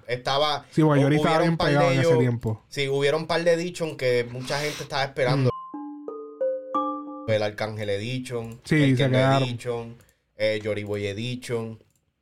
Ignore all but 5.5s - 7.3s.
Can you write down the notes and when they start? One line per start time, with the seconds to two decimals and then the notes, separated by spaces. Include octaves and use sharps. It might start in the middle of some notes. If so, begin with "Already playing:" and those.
Already playing: C6
5.74 D4
6.08 A4
6.41 C5
6.75 D4 D6
7.07 D4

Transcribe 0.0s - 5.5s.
Estaba. Sí, bueno, Jory estaba bien pegado en ese tiempo. Sí, hubieron un par de Edition que mucha gente estaba esperando.